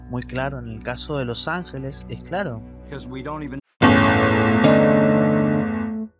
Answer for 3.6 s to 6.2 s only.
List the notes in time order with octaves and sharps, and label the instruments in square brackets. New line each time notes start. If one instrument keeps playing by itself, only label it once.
[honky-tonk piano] G1 E2 [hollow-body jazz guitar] A2 C#4 [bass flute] A3
[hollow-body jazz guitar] D3 C#4 D#4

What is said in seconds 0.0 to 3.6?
muy claro. En el caso de Los Ángeles, es claro. Because we don't even